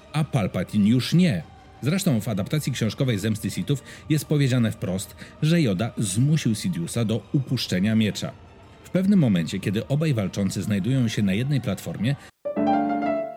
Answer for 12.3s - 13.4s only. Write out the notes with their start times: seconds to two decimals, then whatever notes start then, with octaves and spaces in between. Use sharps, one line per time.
12.45 D5
12.56 G2 D3 A3 E5
12.67 G5
12.73 F5
12.89 F5
13.02 F5
13.06 E5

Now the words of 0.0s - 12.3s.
a Palpatine już nie. Zresztą w adaptacji książkowej Zemsty Sithów jest powiedziane wprost, że Joda zmusił Sidiousa do upuszczenia miecza. W pewnym momencie, kiedy obaj walczący znajdują się na jednej platformie,